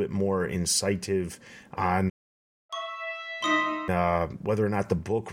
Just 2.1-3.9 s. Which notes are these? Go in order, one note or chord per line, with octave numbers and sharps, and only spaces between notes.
E5 C#6
D#4 D#5 C6 D#6 B6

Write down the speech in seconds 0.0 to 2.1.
bit more incitive on